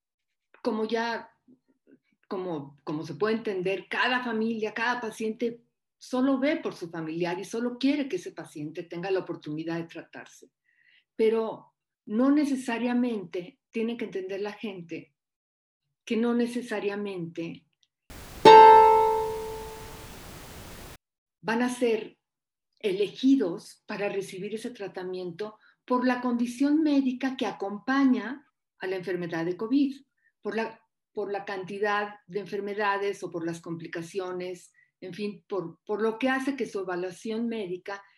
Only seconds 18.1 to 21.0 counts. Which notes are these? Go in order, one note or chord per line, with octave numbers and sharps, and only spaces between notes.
A4 C5 A5 A#5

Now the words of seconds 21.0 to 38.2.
van a ser elegidos para recibir ese tratamiento por la condición médica que acompaña a la enfermedad de COVID, por la, por la cantidad de enfermedades o por las complicaciones en fin, por, por lo que hace que su evaluación médica